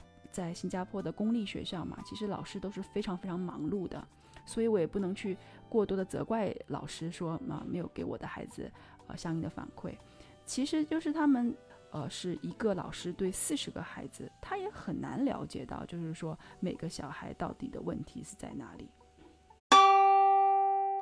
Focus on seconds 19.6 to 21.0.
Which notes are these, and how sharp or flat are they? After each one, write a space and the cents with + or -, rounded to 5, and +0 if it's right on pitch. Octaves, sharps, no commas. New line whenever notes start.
G4 +0 D6 -25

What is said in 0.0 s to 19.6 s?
在新加坡的公立学校嘛，其实老师都是非常非常忙碌的，所以我也不能去过多的责怪老师说啊没有给我的孩子呃相应的反馈，其实就是他们。呃，是一个老师对四十个孩子，他也很难了解到，就是说每个小孩到底的问题是在哪里。